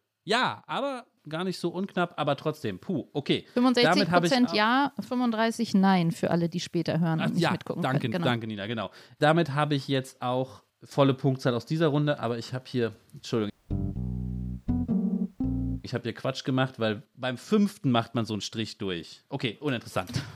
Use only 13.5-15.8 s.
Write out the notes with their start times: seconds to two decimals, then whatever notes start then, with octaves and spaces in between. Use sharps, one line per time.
13.70 F1 G2
13.96 B1
14.68 F1 F2 B3
14.88 F#3 G3 A3 A#3
15.40 A#1 C4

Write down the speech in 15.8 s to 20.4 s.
ich habe hier Quatsch gemacht, weil beim fünften macht man so einen Strich durch. Okay, uninteressant.